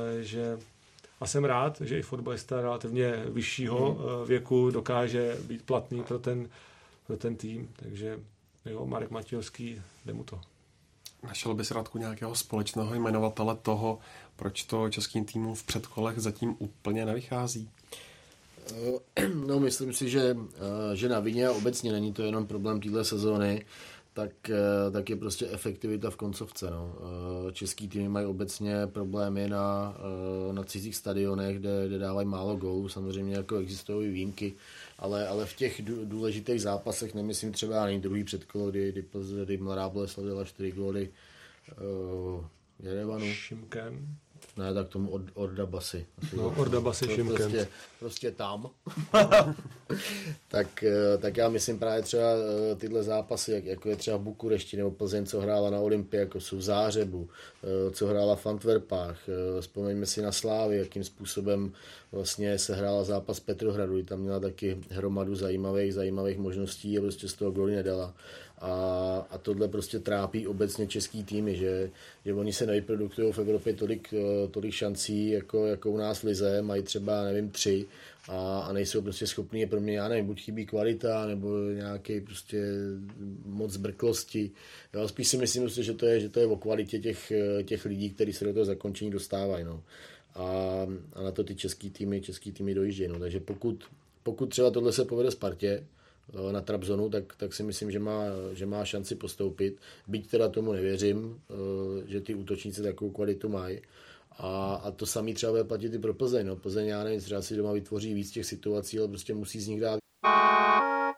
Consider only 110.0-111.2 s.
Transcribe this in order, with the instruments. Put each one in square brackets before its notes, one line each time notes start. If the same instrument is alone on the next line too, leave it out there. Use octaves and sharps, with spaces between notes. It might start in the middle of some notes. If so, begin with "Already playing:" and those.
[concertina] G#3 A3 F#4 G5 C#6 D#6
C#4 A#4